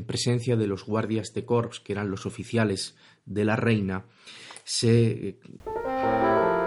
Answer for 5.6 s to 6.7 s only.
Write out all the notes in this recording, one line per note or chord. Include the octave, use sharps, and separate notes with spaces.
A4
A#4
C4 C5
A2 A#4
E4 G4
A#4
F3 A4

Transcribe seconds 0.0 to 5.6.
presencia de los guardias de corps, que eran los oficiales de la reina, se